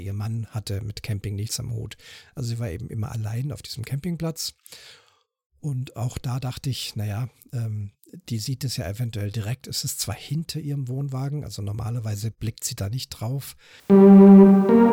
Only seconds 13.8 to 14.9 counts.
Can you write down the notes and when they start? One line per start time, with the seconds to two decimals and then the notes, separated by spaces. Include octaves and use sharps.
13.90 G3
14.69 A#3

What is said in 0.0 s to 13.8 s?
Ihr Mann hatte mit Camping nichts am Hut. Also sie war eben immer allein auf diesem Campingplatz. Und auch da dachte ich, naja, ähm, die sieht es ja eventuell direkt. Es ist zwar hinter ihrem Wohnwagen, also normalerweise blickt sie da nicht drauf,